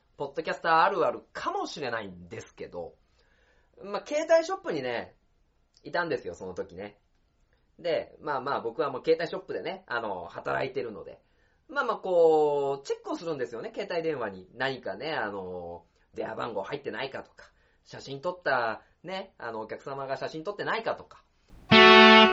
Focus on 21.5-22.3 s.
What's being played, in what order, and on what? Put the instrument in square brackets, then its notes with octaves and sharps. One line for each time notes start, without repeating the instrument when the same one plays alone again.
[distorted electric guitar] A3 [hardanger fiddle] F#4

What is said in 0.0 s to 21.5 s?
ポッドキャスターあるあるかもしれないんですけど、まあ、携帯ショップにね、いたんですよ、その時ね。で、まあまあ僕はもう携帯ショップでね、あの、働いてるので、まあまあこう、チェックをするんですよね、携帯電話に。何かね、あの、電話番号入ってないかとか、写真撮ったね、あの、お客様が写真撮ってないかとか、